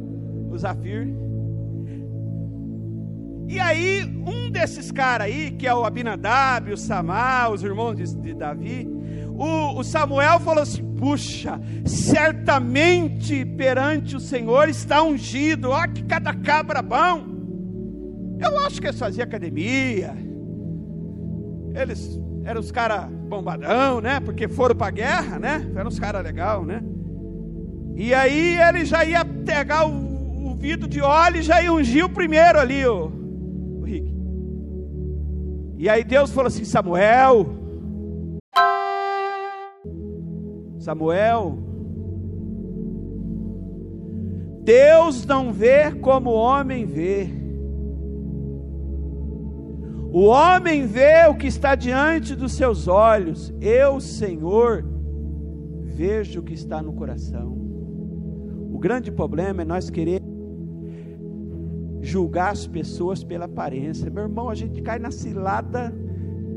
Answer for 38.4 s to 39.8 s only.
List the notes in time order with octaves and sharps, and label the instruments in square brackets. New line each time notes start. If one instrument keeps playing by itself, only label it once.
[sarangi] G4 [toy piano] F5 F#5 [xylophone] C6 E6 G6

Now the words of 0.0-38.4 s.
o Zafir. E aí, um desses caras aí, que é o Abinadab, o Samar, os irmãos de, de Davi, o, o, Samuel falou assim: puxa, certamente perante o Senhor está ungido, olha que cada cabra bom. Eu acho que eles faziam academia, eles eram os caras bombadão, né? Porque foram para a guerra, né? Eram os caras legal, né? E aí ele já ia pegar o, o vidro de óleo e já o primeiro ali, o, o Rick. E aí Deus falou assim: Samuel,